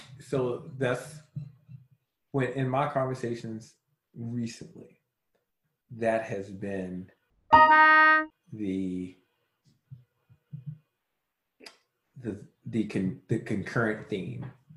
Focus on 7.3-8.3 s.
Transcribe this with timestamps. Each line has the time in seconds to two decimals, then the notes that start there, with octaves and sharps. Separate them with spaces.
7.53 D#5 A#5
7.70 D#4